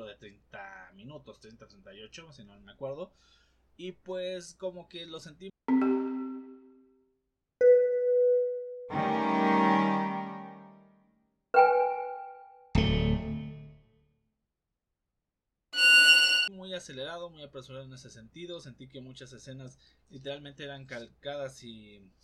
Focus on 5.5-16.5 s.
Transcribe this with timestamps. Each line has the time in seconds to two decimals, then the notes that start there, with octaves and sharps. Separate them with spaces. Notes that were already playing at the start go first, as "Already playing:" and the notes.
5.68 C4
5.82 G4
7.61 B4
8.92 D#3 G3 A3 C#4 G4 A#4
11.54 B4 G5 G#5
12.75 D1 A3
15.75 F#6 F7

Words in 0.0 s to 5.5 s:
de 30 minutos 30 38 si no me acuerdo y pues como que lo sentí